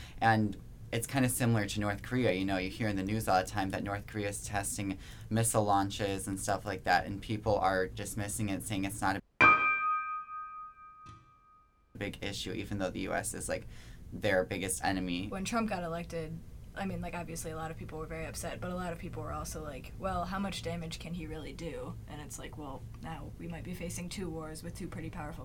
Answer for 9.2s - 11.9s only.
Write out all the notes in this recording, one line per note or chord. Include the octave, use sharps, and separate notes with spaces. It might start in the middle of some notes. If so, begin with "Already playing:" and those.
D#6 G6 D7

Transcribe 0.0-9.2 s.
And it's kind of similar to North Korea. You know, you hear in the news all the time that North Korea is testing missile launches and stuff like that, and people are dismissing it, saying it's not a